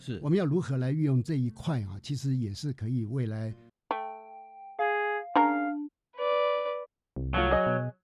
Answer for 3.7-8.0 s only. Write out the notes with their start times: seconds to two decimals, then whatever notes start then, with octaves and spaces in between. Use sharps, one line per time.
3.91 A3 G5
4.79 G#4 F5
5.35 C#3 D4 A#4 F5 A#5
6.16 B4 D5
7.16 C2
7.34 F3 F#3 A3 F4
7.51 G#4 D#5
7.66 B2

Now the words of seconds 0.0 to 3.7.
是我们要如何来运用这一块啊？其实也是可以未来